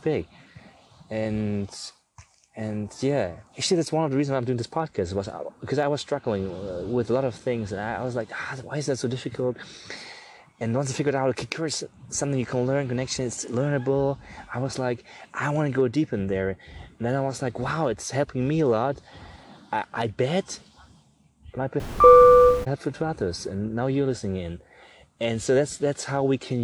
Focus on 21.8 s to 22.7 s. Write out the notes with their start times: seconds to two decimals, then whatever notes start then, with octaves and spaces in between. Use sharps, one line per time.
22.00 B4 D6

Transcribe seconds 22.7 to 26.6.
helpful to others. And now you're listening in. And so that's, that's how we can